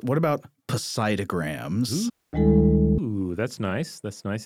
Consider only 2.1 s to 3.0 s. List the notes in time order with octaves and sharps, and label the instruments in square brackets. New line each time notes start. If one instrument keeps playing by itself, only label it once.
[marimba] D2 D#3 G3 G#3 E4 A4